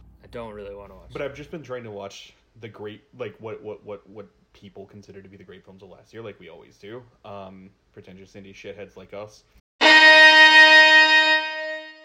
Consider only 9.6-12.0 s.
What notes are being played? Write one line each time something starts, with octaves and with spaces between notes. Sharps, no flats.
D#4 D#5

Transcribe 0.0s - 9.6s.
I don't really want to watch. But it. I've just been trying to watch the great, like what what what what people consider to be the great films of last year, like we always do. Um, pretentious indie shitheads like us.